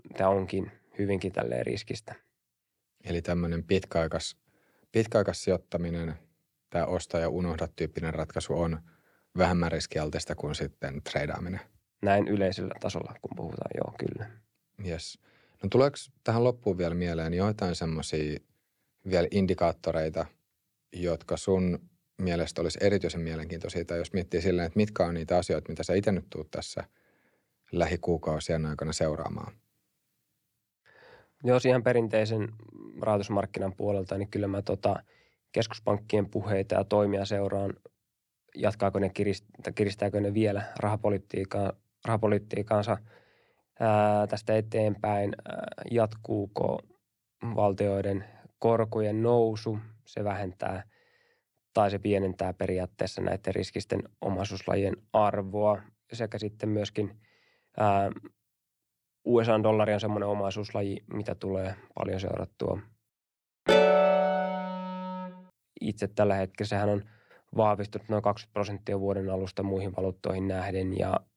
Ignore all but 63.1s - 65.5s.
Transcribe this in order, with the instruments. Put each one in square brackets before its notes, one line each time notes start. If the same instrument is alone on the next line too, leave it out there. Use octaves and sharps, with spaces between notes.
[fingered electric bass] F#3 [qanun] A4 D5 E5 [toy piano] C#5 [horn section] F#5